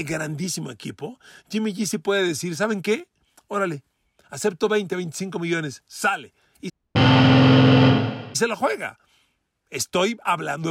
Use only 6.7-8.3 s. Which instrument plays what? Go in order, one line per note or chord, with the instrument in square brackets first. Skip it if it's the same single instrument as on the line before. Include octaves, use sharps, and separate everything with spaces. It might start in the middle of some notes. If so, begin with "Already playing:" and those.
[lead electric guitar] A2 C3